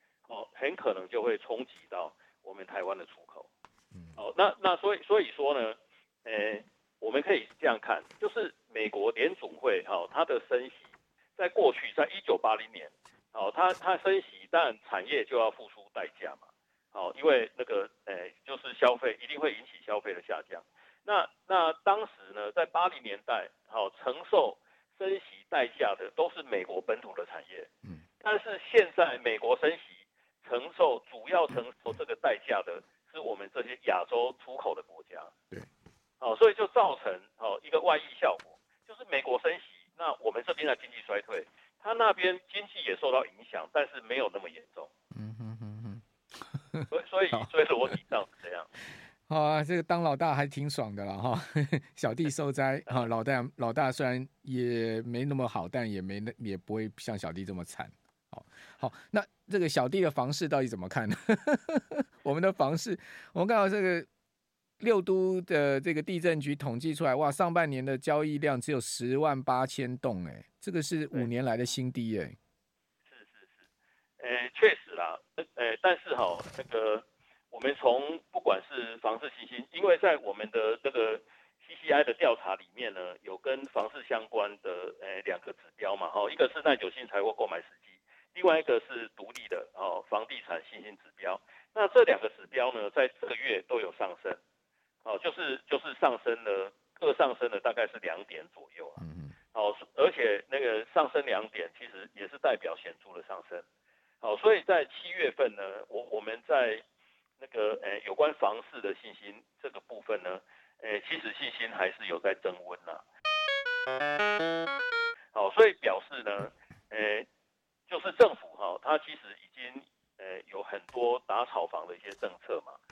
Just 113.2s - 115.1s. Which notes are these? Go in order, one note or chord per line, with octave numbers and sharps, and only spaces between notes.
D#5
C#5
B4
C3
D3
G#3
E3
C#4
B4
A#4